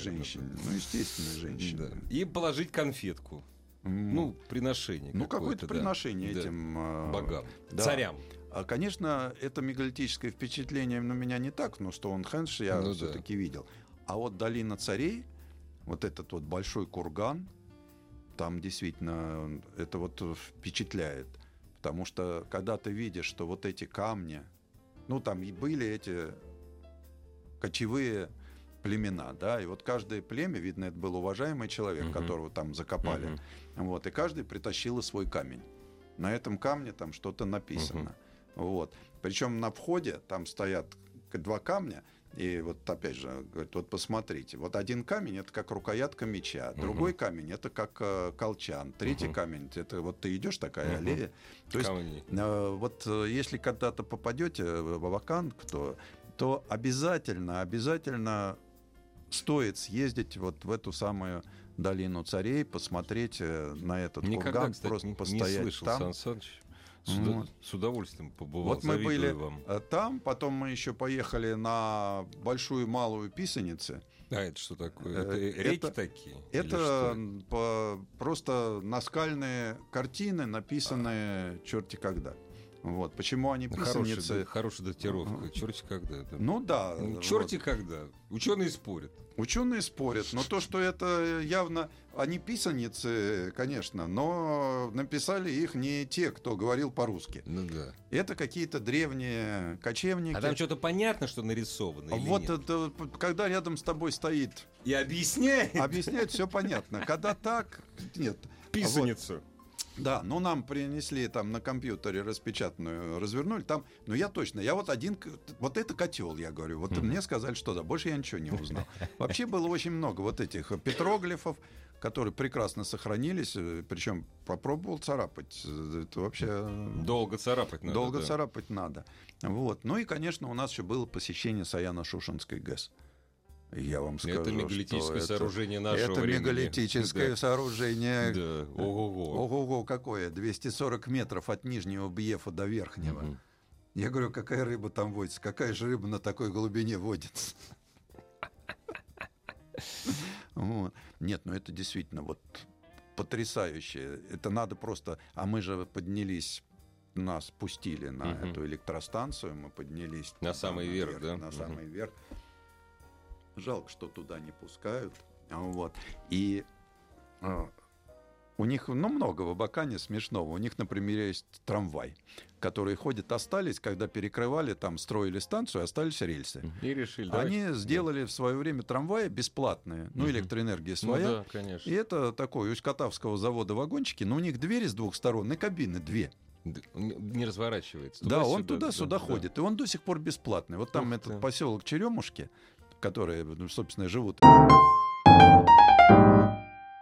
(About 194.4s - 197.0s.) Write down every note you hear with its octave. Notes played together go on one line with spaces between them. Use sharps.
D2 C3 D#3 A#5
C6
G1 F2 D#3 G#5
G5
A#5
G#5
G5
F5
A#1 G#2 G3 G5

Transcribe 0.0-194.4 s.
женщина. да. Ну, естественно, женщина. Да. И положить конфетку. Ну, приношение. ну, какое-то да. приношение Да. этим э, Богам. да. Царям. А, конечно, это мегалитическое впечатление на меня не так, но Стоунхендж я Ну да. все-таки видел. А вот долина царей, вот этот вот большой курган, там действительно это вот впечатляет. Потому что когда ты видишь, что вот эти камни, ну там и были эти кочевые племена, да, и вот каждое племя, видно, это был уважаемый человек, uh-huh. которого там закопали, uh-huh. вот, и каждый притащил свой камень. На этом камне там что-то написано, uh-huh. Вот. Причем на входе там стоят два камня, и вот опять же, говорит, вот посмотрите, вот один камень это как рукоятка меча, угу. другой камень это как э, колчан, третий угу. камень это вот ты идешь такая угу. аллея. То есть э, вот э, если когда-то попадете в Авакан, то, то обязательно, обязательно стоит съездить вот в эту самую долину царей, посмотреть э, на этот Никогда, курган, кстати, просто не, постоять не слышал, там. Сан Саныч. С, вот. с удовольствием побывал. Вот мы были вам. Э, там, потом мы еще поехали на большую малую писаницы. А это что такое? Это э, реки это, такие? Это по, просто наскальные картины, написанные черти когда. Вот. Почему они писаницы... Хорошая, хорошая датировка. Черти когда. Это... Ну да. Черти вот. когда. Ученые спорят. Ученые спорят, но то, что это явно они писаницы, конечно, но написали их не те, кто говорил по-русски. Ну да. Это какие-то древние кочевники. А там что-то понятно, что нарисовано? Вот нет? это, когда рядом с тобой стоит. И объясняет. Объясняет, все понятно. Когда так, нет. Писаницу. Вот. Да, но нам принесли там на компьютере распечатанную, развернули там. Но я точно, я вот один, вот это котел, я говорю. Вот mm-hmm. мне сказали, что да, больше я ничего не узнал. Вообще было очень много вот этих петроглифов, которые прекрасно сохранились. Причем попробовал царапать. Это вообще... Долго царапать надо. Долго да. царапать надо. Вот. Ну и, конечно, у нас еще было посещение Саяно-Шушенской ГЭС. Я вам скажу, это мегалитическое что сооружение нашего это времени. мегалитическое да. сооружение. Да. Ого-го. Ого-го какое. 240 метров от нижнего Бьефа до верхнего. Угу. Я говорю, какая рыба там водится? Какая же рыба на такой глубине водится? Нет, ну это действительно вот потрясающе. Это надо просто... А мы же поднялись нас пустили на угу. эту электростанцию, мы поднялись на самый верх, да? На самый верх. Жалко, что туда не пускают. Вот. И а, у них, ну, много в Абакане смешного. У них, например, есть трамвай, который ходит, остались, когда перекрывали, там, строили станцию, остались рельсы. И решили, Они давайте. сделали да. в свое время трамваи бесплатные, ну, электроэнергия своя. Ну, да, конечно. И это такой, у Катавского завода вагончики, но у них двери с двух сторон и кабины две. Не разворачивается. Туда да, он туда-сюда да, ходит. Да. И он до сих пор бесплатный. Вот там Ух этот ты. поселок Черемушки, которые, ну, собственно, живут